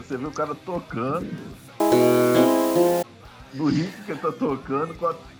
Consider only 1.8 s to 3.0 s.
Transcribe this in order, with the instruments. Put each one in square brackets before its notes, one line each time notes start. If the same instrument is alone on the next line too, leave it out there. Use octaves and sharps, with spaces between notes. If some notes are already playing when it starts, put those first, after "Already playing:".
Already playing: [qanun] G#3 E4
B2
G#3 C4 E4
F3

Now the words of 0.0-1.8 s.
Você vê o cara tocando